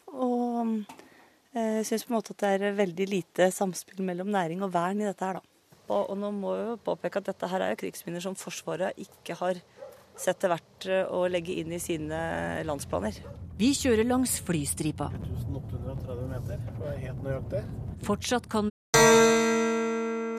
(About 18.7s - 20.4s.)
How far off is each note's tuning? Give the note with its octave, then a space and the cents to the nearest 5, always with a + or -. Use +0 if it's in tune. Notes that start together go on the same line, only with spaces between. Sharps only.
A#3 -45 D#4 +45